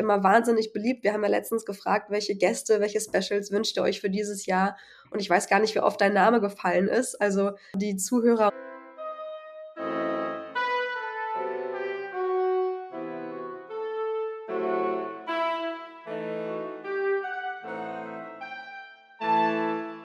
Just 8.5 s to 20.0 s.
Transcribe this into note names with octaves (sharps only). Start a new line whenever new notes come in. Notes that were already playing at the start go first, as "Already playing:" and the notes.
Already playing: C4 E4 B4
D#5
F#2 E3 A3 C4 E4 D#5
B4
A4
C3 F#3 B3
G4
F#4
C3 E3 B3 E4
F#4
A4
C3 F#3 A3 E4 F#4
E4
E3 A3 D#4
F#4
G4
F#5
A2 E3 A3 C4 D#4 F#5
E5
G5
E3 A3 E4 A5